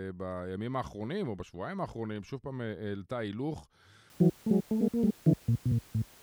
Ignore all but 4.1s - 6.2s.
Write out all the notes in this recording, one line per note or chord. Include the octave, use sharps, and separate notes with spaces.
E3 F#3
A3
F#3 G#3
A3
G#3 A#3
A#3
G3 A3
D3 E3
A#2
B2
A#2
A2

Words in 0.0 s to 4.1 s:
בימים האחרונים, או בשבועיים האחרונים, שוב פעם העלתה הילוך.